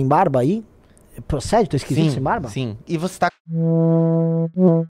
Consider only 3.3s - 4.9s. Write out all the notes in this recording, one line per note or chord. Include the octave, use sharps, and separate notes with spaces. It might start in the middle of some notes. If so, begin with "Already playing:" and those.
E3
F#3
E3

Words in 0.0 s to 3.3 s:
barba aí. Procede? Tô esquisito sem barba? Sim. E você tá